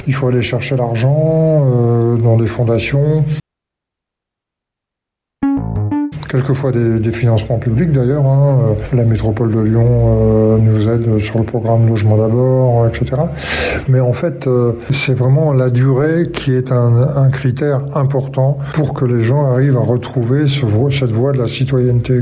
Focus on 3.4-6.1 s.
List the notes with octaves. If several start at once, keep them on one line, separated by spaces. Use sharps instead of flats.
C#4
A1
G#2
D4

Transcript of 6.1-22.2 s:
quelquefois des, des financements publics d'ailleurs. Hein. Euh, la métropole de Lyon euh, nous aide sur le programme Logement d'abord, etc. Mais en fait, c'est vraiment la durée qui est un, un, critère important pour que les gens arrivent à retrouver ce, cette voie de la citoyenneté.